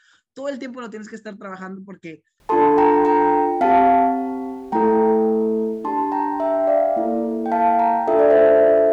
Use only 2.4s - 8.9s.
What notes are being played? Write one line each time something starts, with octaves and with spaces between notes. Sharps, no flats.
D4 F4 A4 A5 C6
G5 A#5
G5 A#5
C4 G4 F5 A5
A3 E4 A4 G5 A#5
D4 G4 A5 C6
G5 A#5
E5 G5
D5 F5
A#3 E4 A4
G5
F5 A5
G5 A#5
D4 F4 A4 E5
D5
C5 E5